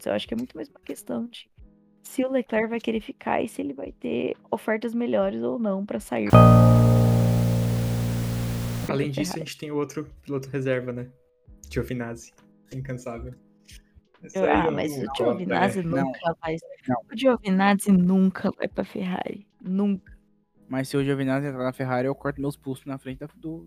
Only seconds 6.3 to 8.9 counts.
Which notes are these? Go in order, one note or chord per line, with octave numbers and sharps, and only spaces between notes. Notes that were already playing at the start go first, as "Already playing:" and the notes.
A#1 D#5